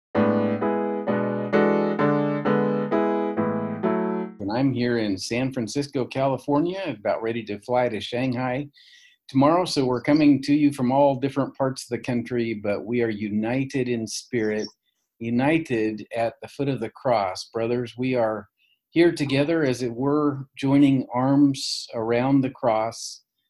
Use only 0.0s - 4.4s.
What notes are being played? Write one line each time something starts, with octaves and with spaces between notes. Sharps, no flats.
A2 G#3 B3 D4
G#3 B3 E4 G#4
B2 G#3 B3 D4
E3 G#3 D4 F#4 A4
D3 G#3 D4
D3 G#3 B3
G#3 B3 E4 G#4
A2 E3 G#3 B3 E4
F#3 A3 E4